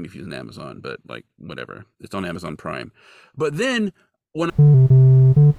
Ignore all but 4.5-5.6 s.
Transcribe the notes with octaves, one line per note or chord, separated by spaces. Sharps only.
D3
C3
C3
D3